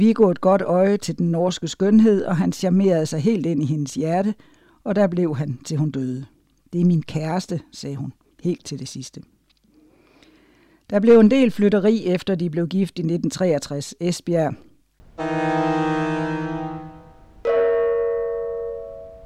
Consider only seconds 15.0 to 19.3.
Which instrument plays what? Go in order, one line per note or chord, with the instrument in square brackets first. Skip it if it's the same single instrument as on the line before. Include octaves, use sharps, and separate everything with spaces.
[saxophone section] D#3 E3
[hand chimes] A#4 C#5 E5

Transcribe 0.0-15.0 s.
Viggo et godt øje til den norske skønhed, og han charmerede sig helt ind i hendes hjerte, og der blev han, til hun døde. Det er min kæreste, sagde hun, helt til det sidste. Der blev en del flytteri efter de blev gift i 1963. Esbjerg,